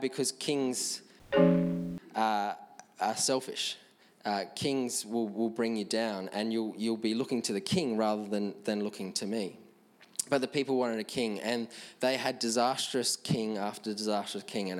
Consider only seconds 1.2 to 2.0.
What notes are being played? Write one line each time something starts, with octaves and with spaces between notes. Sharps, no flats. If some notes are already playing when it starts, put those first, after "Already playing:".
F3 C4 D#4 G#4 C#5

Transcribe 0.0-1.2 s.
Because kings